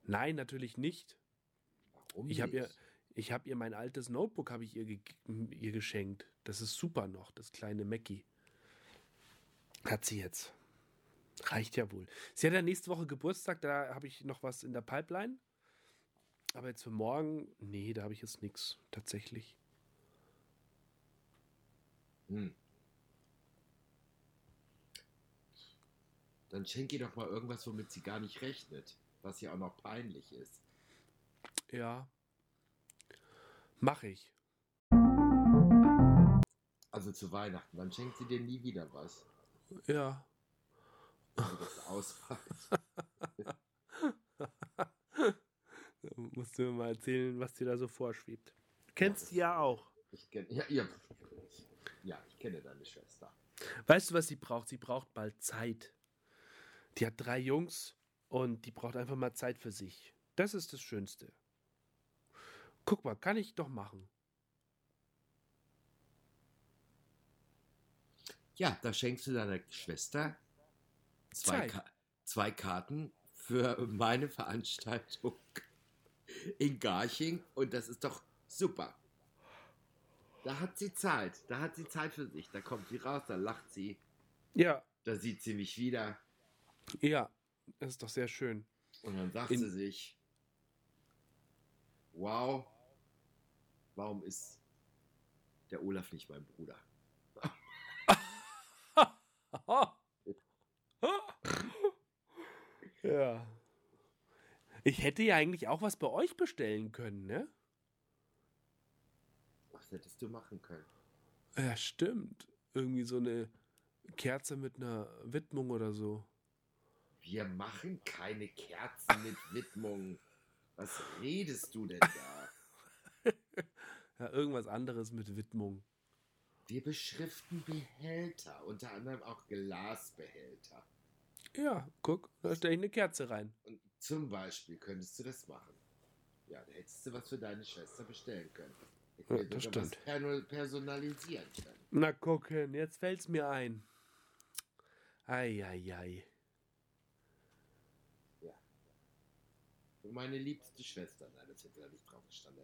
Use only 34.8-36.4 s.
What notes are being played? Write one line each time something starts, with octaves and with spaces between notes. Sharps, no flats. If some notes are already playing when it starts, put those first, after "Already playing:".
A#1 A#2 A#3
C4
D4
C4
A#3
D3
F3
A#3
D4
G1 F2 C3 C4
F3
G3